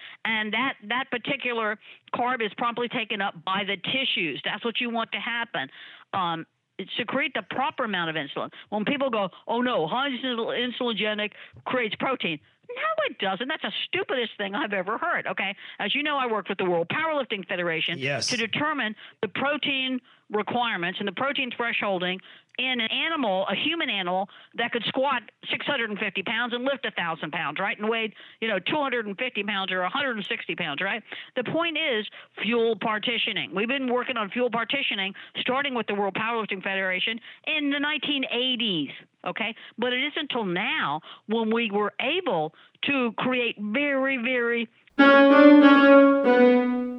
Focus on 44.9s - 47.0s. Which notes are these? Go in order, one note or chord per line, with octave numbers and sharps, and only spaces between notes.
C#4
D4
C#4
B3